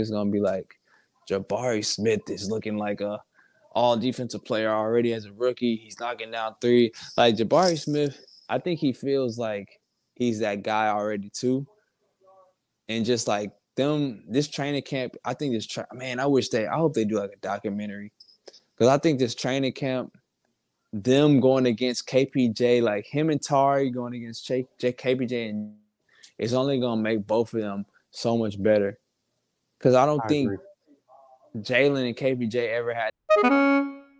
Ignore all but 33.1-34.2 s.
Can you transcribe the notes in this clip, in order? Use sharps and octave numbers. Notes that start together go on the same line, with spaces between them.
D#5
G#4
B3
C#4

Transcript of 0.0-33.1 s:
it's gonna be like Jabari Smith is looking like a all defensive player already as a rookie. He's knocking down three. Like Jabari Smith, I think he feels like he's that guy already too. And just like them, this training camp, I think this tra- man, I wish they, I hope they do like a documentary because I think this training camp, them going against KPJ, like him and Tari going against J, J, KPJ, and it's only gonna make both of them so much better. Because I don't I think. Jalen and KPJ ever had